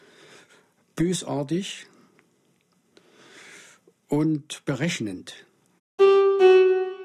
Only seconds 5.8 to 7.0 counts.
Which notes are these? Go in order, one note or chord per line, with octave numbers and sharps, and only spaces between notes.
G4
F#4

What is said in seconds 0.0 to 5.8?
bösartig und berechnend.